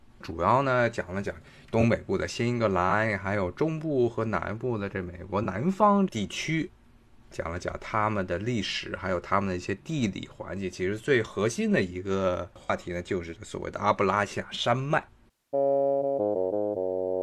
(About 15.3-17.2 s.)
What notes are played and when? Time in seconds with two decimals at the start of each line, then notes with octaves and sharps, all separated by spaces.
15.53 C#3
16.03 C#3
16.19 G#2
16.35 F#2
16.52 G#2
16.75 F#2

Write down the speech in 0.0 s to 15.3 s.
主要呢讲了讲东北部的新英格兰，还有中部和南部的这美国南方地区。讲了讲他们的历史，还有他们的一些地理环境。其实最核心的一个话题呢，就是所谓的阿布拉契亚山脉。